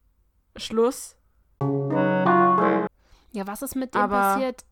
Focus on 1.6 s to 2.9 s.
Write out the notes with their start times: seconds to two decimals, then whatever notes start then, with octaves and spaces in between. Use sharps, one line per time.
1.61 C#3
1.90 F#3 D#4 B4
2.26 F#3 F4 F#4
2.58 C2 G#3 A3 G#4 C5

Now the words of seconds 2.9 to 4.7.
Ja, was ist mit dem Aber- passiert?